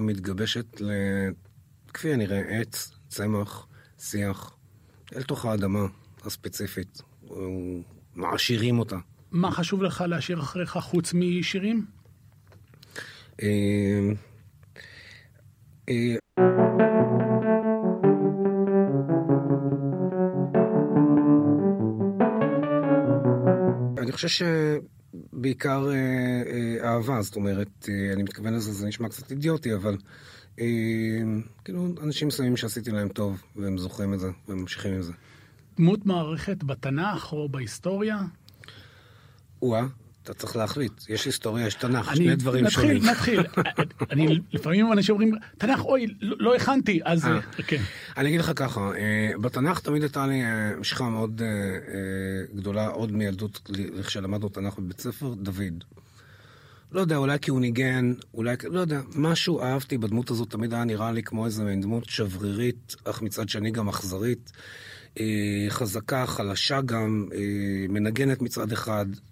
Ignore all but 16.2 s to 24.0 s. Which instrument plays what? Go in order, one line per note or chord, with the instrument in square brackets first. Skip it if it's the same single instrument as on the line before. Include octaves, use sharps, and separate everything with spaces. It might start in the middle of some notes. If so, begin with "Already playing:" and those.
[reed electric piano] B2 F#3 F#4
A3
A3
B2
A3
A3
A3
F#3
D3 G3 G4
G3
G3
G3
C#3
E3
C#3
C#3
C#3
F#3
F#3
C#3
F#3 A3 A4
D3
D3
D3
A2
G3
A2
G3
A3 B3 B4
D3 C#4 C#5
D3 D4 D5
D3 C#4 C#5
B2
B2
F#3
B2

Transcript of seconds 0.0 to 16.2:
מתגבשת ל... כפי הנראה עץ, צמח, שיח, אל תוך האדמה הספציפית. מעשירים אותה. מה חשוב לך להשאיר אחריך חוץ משירים? אה, אה,